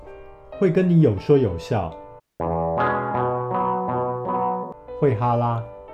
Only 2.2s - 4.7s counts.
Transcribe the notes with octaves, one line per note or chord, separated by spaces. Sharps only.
E2
B2 G#3 C#4 G#4
B2
F#3 B3
B2
F#3 B3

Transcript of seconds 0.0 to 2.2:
会跟你有说有笑，